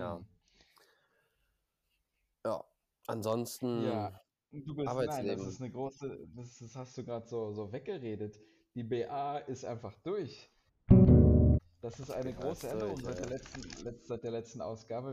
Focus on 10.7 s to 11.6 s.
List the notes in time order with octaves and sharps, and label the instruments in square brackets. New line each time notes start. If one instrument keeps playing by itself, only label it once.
[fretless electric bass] G#2 B2 F#3 G3
D#2 G#2 B2 D3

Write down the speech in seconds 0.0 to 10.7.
Ja. Ja, ansonsten. Ja, du bist, nein, das ist eine große, das, das hast du gerade so, so weggeredet. Die BA ist einfach durch.